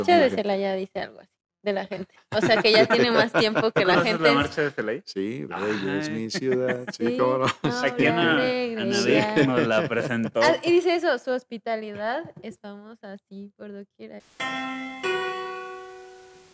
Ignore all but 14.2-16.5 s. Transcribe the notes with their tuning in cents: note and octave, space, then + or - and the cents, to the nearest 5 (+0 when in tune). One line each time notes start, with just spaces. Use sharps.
C4 +0 E5 +25
F#4 +15 B4 -15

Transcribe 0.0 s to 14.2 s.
marcha de Celaya dice algo así, de la gente. O sea, que ya tiene más tiempo que la ¿Conoces gente. la marcha de Celay? Sí, es mi ciudad, sí, Sí. cómo no. Aquí Habla Ana, Ana nos la presentó. Ah, y dice eso, su hospitalidad es famosa así por doquiera.